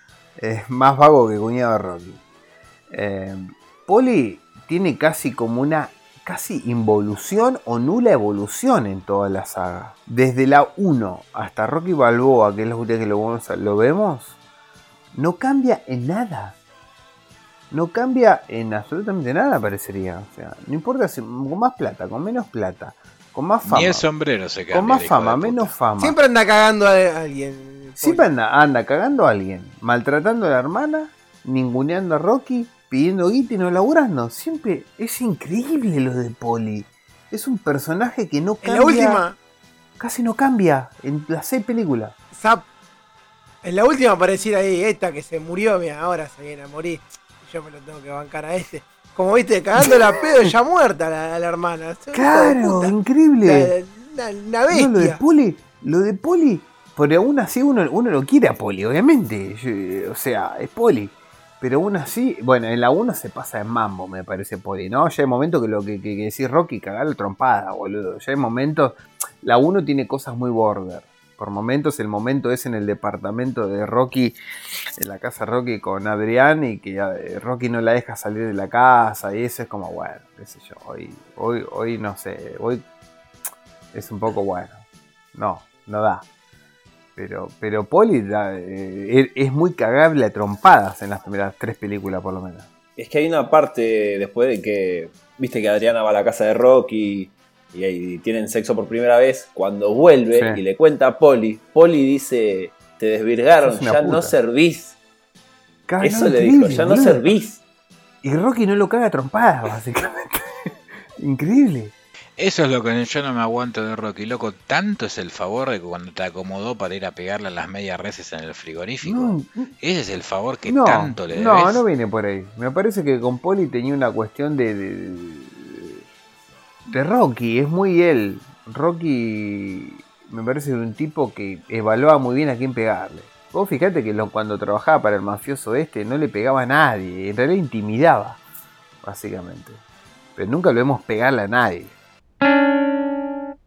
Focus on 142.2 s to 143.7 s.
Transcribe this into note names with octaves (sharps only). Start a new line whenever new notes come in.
C#4 D4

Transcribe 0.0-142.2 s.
Es más vago que cuñado de Rocky. Eh, Poli tiene casi como una casi involución o nula evolución en toda la saga. Desde la 1 hasta Rocky Balboa, que es la última que lo vemos, no cambia en nada. No cambia en absolutamente nada, parecería. O sea, no importa si con más plata, con menos plata, con más fama, ni el sombrero se cambia. con más fama, menos fama. Siempre anda cagando a alguien. Siempre anda, anda cagando a alguien, maltratando a la hermana, ninguneando a Rocky, pidiendo guita y no laburando. Siempre es increíble lo de Poli. Es un personaje que no En cambia. la última, Casi no cambia en las seis películas. Zap, en la última apareciera ahí, esta que se murió, mira, ahora se viene a morir. Yo me lo tengo que bancar a este. Como viste, cagando la pedo ya muerta la, la hermana. Claro, increíble. La- la- una No, bestia. lo de Poli, lo de Poli, pero aún así uno, uno lo quiere a Poli, obviamente. Yo- o sea, es Poli. Pero aún así, bueno, en la 1 se pasa de mambo, me parece Poli, ¿no? Ya hay momentos que lo que, que, que decís Rocky, cagar la trompada, boludo. Ya hay momentos. La 1 tiene cosas muy border. Por momentos, el momento es en el departamento de Rocky, en la casa Rocky con Adrián, y que eh, Rocky no la deja salir de la casa, y eso es como, bueno, qué sé yo. Hoy, hoy, hoy no sé, hoy es un poco bueno. No, no da. Pero, pero Poli eh, es muy cagable a trompadas en las primeras tres películas, por lo menos. Es que hay una parte después de que, viste que Adriana va a la casa de Rocky y, ahí tienen sexo por primera vez. Cuando vuelve Sí. y le cuenta a Poli, Poli dice: Te desvirgaron, ya puta". no servís. Caga, Eso le increíble, dijo: Ya no servís. Y Rocky no lo caga trompadas, básicamente. increíble. Eso es lo que yo no me aguanto de Rocky, loco. Tanto es el favor de que cuando te acomodó para ir a pegarle a las medias reses en el frigorífico. No, Ese es el favor que no, tanto le debes. no, no viene por ahí. Me parece que con Poli tenía una cuestión de, de, de Rocky. Es muy él. Rocky me parece un tipo que evaluaba muy bien a quién pegarle. Vos fijate que lo- cuando trabajaba para el mafioso este no le pegaba a nadie. En realidad intimidaba, básicamente. Pero nunca lo vemos pegarle a nadie.